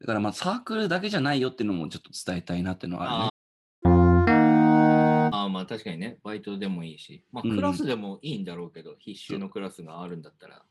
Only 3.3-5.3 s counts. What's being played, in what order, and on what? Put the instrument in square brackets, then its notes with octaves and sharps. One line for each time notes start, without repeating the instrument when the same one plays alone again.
[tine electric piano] F2 [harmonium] F4
[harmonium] D#3 D#4 F#5 [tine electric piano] A#3